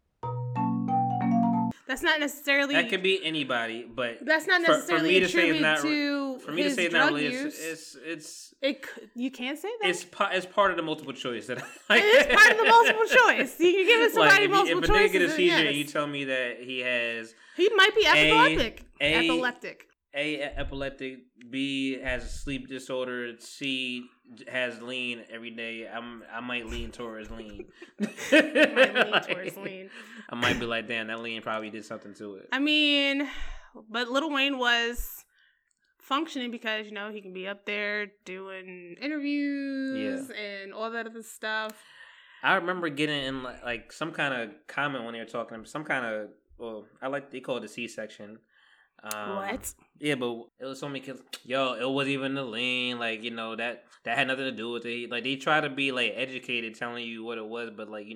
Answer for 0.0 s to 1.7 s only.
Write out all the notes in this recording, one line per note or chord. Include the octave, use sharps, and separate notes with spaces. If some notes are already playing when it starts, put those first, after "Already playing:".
B2 A#5
F#3 A#3 C#4 A5
B2 G5
F#5
F#3 A#3 C#4
F5
A#5
B2 A5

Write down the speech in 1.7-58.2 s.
That's not necessarily. that could be anybody, but That's not for- for me to say it's not- to for me to say it's drug not really, use. it's, it's it's it could, you can't say that. it's pa- it's part of the multiple choice that I, it is part of the multiple choice. You can give somebody like, if, multiple you, if a nigga a seizure yes. you tell me that he has he might be epileptic. A- epileptic. A epileptic, B has a sleep disorder, C has lean every day. I'm I might lean towards lean. Might lean towards lean. I might be like, damn, that lean probably did something to it. I mean, but Lil Wayne was functioning because you know he can be up there doing interviews and all that other stuff. I remember getting in like, like some kind of comment when they were talking, some kind of well, I like they call it a C section. Um, what? Yeah, but it was so many kids. Yo, it wasn't even the lean. Like you know that that had nothing to do with it. Like they try to be like educated, telling you what it was, but like you